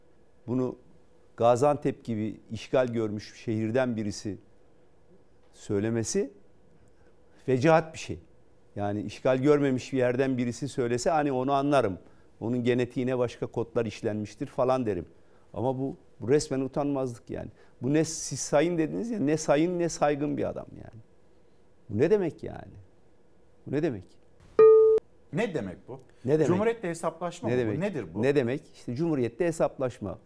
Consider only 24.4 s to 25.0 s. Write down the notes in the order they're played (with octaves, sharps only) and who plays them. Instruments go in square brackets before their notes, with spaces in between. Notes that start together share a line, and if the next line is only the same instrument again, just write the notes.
[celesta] A4